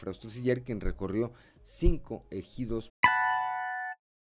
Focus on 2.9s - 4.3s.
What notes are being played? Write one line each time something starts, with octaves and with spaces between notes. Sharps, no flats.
F#5 A5 B5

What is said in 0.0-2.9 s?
Frausto Siller, quien recorrió cinco ejidos